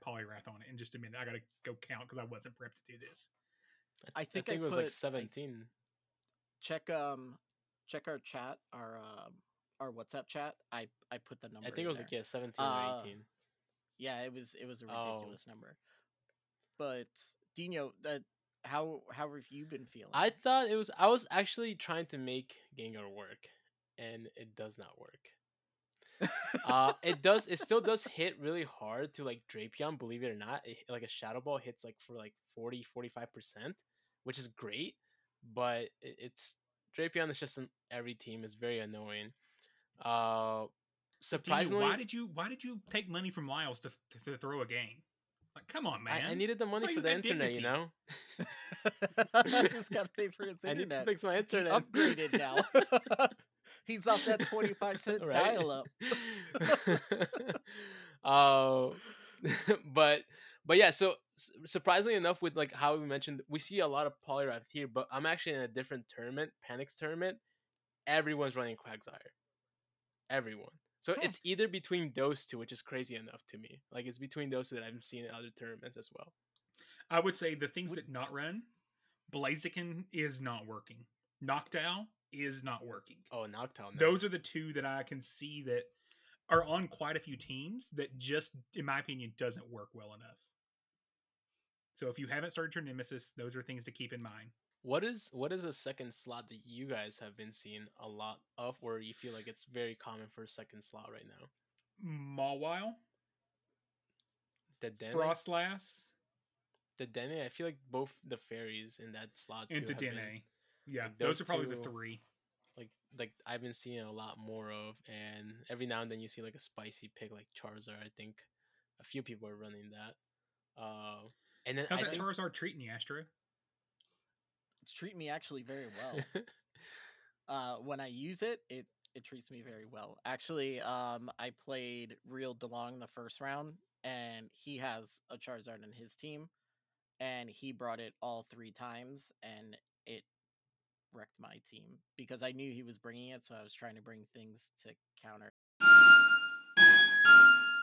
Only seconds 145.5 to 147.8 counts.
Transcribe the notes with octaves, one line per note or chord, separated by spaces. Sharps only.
F6
G#6
F6